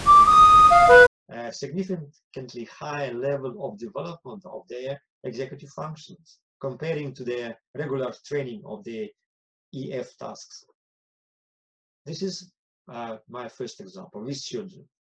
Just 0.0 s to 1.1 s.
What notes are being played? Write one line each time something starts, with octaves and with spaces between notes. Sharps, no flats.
D6
D#6
F5
B4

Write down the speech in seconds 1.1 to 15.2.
a significantly higher level of development of their executive functions comparing to the regular training of the EF tasks. This is uh, my first example with children.